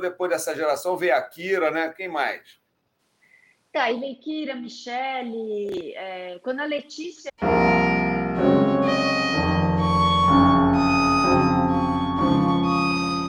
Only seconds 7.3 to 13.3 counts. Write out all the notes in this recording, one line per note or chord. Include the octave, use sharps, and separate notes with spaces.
C2 C3 F3 A#3 A#4
F#2 C#3 G#3 C4 F#4 C#5
D#5
F1 F2 D#3
C#6
F#1 F2 C#3
D#6
F2 C#3 F#3 C4
C#6
C#2 C#3 F3 C#6
D#6